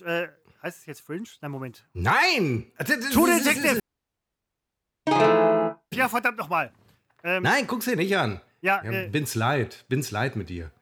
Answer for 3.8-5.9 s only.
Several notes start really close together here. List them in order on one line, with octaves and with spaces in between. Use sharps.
D#4 G#4 F3 A3 E3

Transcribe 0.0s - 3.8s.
Äh, heißt es jetzt Fringe? Nein, Moment. Nein! True Detective!